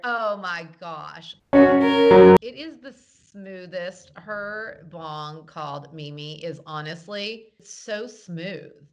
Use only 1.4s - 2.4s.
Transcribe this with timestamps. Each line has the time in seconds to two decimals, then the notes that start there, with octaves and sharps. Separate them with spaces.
1.53 C#4 F#4
1.82 A#4
2.11 F#3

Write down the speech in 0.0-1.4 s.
Oh my gosh.